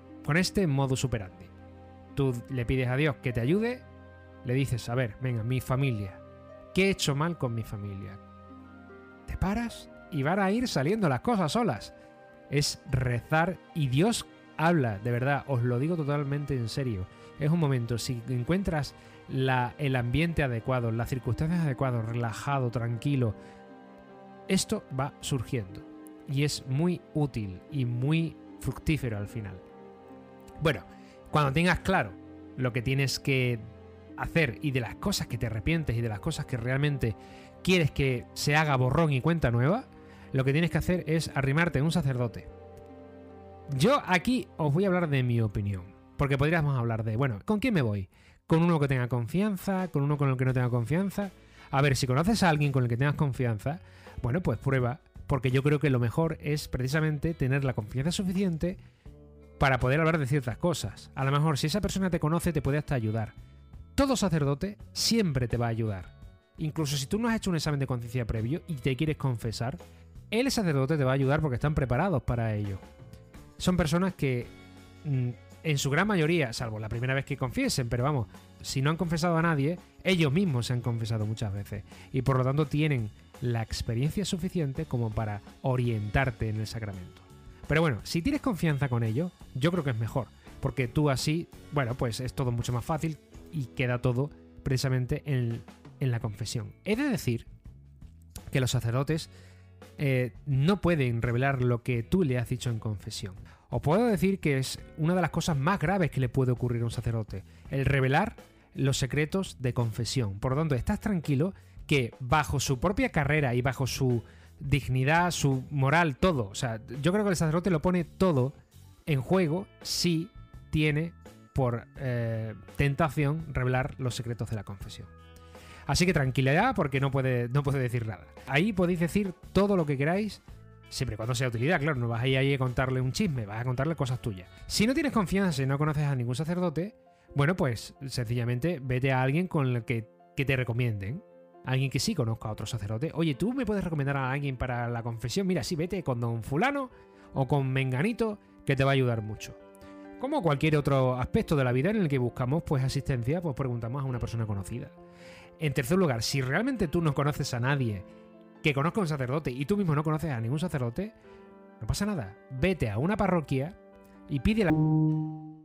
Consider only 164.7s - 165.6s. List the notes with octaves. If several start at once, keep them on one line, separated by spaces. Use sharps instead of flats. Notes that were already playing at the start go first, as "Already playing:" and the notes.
Already playing: D#3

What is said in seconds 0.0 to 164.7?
con este modo superante. Tú le pides a Dios que te ayude, le dices, a ver, venga, mi familia, ¿qué he hecho mal con mi familia? Te paras y van a ir saliendo las cosas solas. Es rezar y Dios habla, de verdad, os lo digo totalmente en serio. Es un momento, si encuentras el ambiente adecuado, las circunstancias adecuadas, relajado, tranquilo, esto va surgiendo. Y es muy útil y muy fructífero al final. Bueno, cuando tengas claro lo que tienes que hacer y de las cosas que te arrepientes y de las cosas que realmente quieres que se haga borrón y cuenta nueva, lo que tienes que hacer es arrimarte a un sacerdote. Yo aquí os voy a hablar de mi opinión, porque podríamos hablar de, bueno, ¿con quién me voy? ¿Con uno que tenga confianza? ¿Con uno con el que no tenga confianza? A ver, si conoces a alguien con el que tengas confianza, bueno, pues prueba, porque yo creo que lo mejor es precisamente tener la confianza suficiente para poder hablar de ciertas cosas. A lo mejor si esa persona te conoce te puede hasta ayudar. Todo sacerdote siempre te va a ayudar. Incluso si tú no has hecho un examen de conciencia previo y te quieres confesar, el sacerdote te va a ayudar porque están preparados para ello. Son personas que, mm, en su gran mayoría, salvo la primera vez que confiesen, pero vamos, si no han confesado a nadie, ellos mismos se han confesado muchas veces. Y por lo tanto tienen la experiencia suficiente como para orientarte en el sacramento. Pero bueno, si tienes confianza con ello, yo creo que es mejor. Porque tú así, bueno, pues es todo mucho más fácil y queda todo precisamente en, la confesión. He de decir que los sacerdotes eh, no pueden revelar lo que tú le has dicho en confesión. Os puedo decir que es una de las cosas más graves que le puede ocurrir a un sacerdote, el revelar los secretos de confesión. Por tanto, estás tranquilo que bajo su propia carrera y bajo su dignidad, su moral, todo. O sea, yo creo que el sacerdote lo pone todo en juego si tiene por eh, tentación revelar los secretos de la confesión. Así que tranquilidad porque no puede, no puede decir nada. Ahí podéis decir todo lo que queráis, siempre y cuando sea utilidad, claro, no vas a ir ahí a contarle un chisme, vas a contarle cosas tuyas. Si no tienes confianza y no conoces a ningún sacerdote, bueno, pues sencillamente vete a alguien con el que, que te recomienden alguien que sí conozca a otro sacerdote. Oye, ¿tú me puedes recomendar a alguien para la confesión? Mira, sí, vete con don fulano o con menganito, que te va a ayudar mucho. Como cualquier otro aspecto de la vida en el que buscamos pues asistencia, pues preguntamos a una persona conocida. En tercer lugar, si realmente tú no conoces a nadie que conozca a un sacerdote y tú mismo no conoces a ningún sacerdote, no pasa nada. Vete a una parroquia y pídele